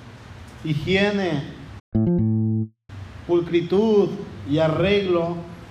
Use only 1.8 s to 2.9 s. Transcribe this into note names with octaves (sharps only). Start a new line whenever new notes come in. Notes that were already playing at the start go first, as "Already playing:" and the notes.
A2
F3
A2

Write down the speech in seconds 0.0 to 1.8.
higiene,